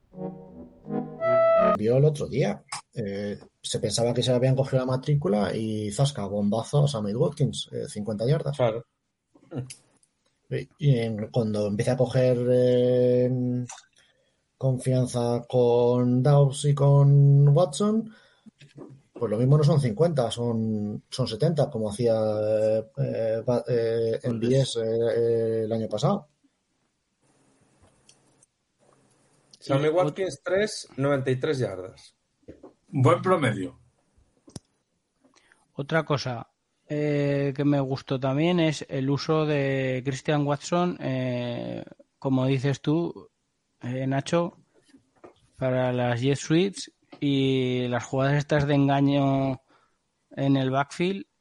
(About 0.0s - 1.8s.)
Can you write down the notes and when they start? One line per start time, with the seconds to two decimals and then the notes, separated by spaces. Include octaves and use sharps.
0.14 D#3 F#3
0.49 E2
0.86 D#3 G#3 B3
1.21 B2 E5
1.56 F#3 A3 D#5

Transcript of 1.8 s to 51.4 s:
vio el otro día. Eh, se pensaba que se habían cogido la matrícula y zasca, bombazo a Sammy Watkins, eh, 50 yardas. Claro. Y, cuando empieza a coger eh, confianza con Dawes y con Watson, pues lo mismo no son 50, son, son 70, como hacía eh, eh, MVS, eh, eh, el año pasado. Sammy Watkins 3, 93 yardas. Buen promedio. Otra cosa eh, que me gustó también es el uso de Christian Watson, eh, como dices tú, eh, Nacho, para las Jet Suites y las jugadas estas de engaño en el backfield.